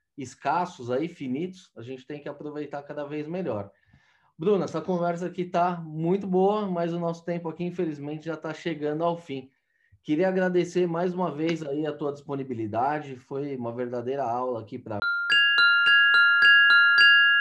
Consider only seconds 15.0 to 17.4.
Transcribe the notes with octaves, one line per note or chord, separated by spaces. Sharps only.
F6
G#6 F7
F6
G#6 F7
F6
G#6 F7
F6
G#6 F7